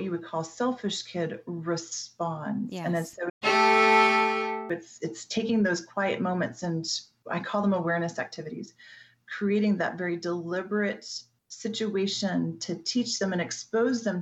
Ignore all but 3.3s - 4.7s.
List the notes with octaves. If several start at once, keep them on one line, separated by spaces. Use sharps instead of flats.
A3 G4 A4